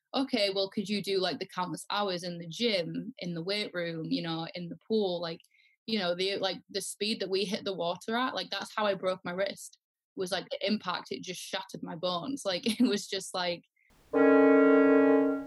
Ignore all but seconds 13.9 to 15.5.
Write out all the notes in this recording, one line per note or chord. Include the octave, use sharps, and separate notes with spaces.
D3 D#3 C#4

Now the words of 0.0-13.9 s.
okay, well, could you do like the countless hours in the gym, in the weight room, you know, in the pool? Like, you know, the like the speed that we hit the water at, like that's how I broke my wrist was like the impact it just shattered my bones like it was just like